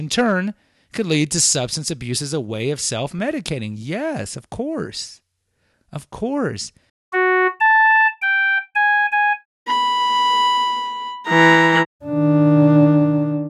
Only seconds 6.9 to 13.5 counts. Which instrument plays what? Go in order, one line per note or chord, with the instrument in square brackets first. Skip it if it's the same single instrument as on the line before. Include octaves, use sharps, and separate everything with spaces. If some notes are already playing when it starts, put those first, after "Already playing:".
[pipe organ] F#4
A5
G5
G#5
G#5
[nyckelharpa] B5
[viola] E3 A#5
[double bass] D#3 D4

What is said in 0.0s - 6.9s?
in turn could lead to substance abuse as a way of self medicating. Yes, of course. Of course.